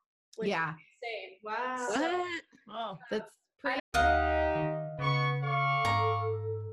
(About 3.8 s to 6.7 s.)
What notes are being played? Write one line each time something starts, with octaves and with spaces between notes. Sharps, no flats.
D2 D#4 G4 D#5 F5 F#5
D#3
C#3 B3 C#6
A4 D5 F5 C#6
G#2 A#5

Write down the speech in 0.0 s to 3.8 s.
Which Yeah. Is insane. Wow. What? Oh, That's pretty.